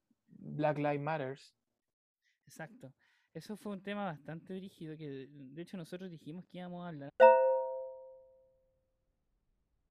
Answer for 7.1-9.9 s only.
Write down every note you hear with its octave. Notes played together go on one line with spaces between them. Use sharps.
C5 E5 A#5